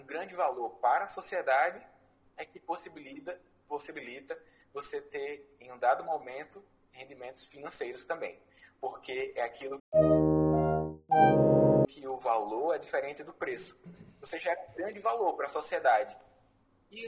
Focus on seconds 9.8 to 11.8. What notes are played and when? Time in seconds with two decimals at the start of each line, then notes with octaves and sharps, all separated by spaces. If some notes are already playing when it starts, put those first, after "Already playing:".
9.93 D#2 D#3 D#5
10.53 F5
11.11 C#2 C3 D#3 G5